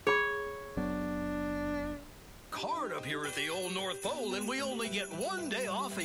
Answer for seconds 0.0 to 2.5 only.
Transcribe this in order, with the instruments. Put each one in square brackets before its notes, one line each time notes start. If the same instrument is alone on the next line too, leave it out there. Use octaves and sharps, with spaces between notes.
[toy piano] G#4 B5 [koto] C#5
[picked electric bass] F#1 F#3 B3 [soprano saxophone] D4